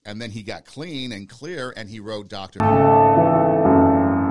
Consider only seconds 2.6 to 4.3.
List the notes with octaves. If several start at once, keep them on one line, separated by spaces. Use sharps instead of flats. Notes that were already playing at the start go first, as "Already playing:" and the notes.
Already playing: G#1 A3 A4
C#3
E3
F#2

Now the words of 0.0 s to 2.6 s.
And then he got clean and clear and he wrote Dr.